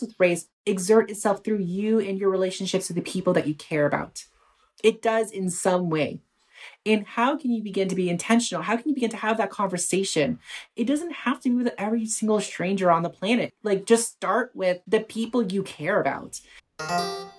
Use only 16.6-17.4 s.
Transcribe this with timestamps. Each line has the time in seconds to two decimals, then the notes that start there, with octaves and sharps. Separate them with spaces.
16.80 D#3
16.89 F3
16.98 G4